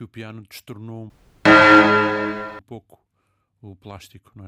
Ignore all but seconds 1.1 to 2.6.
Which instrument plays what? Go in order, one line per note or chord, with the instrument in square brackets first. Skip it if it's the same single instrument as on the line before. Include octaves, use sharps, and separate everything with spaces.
[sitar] G#2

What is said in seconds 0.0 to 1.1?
o piano destornou um